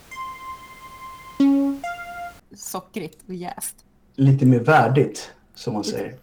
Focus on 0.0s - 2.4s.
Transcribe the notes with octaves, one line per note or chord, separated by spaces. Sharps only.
C6
C#4
F5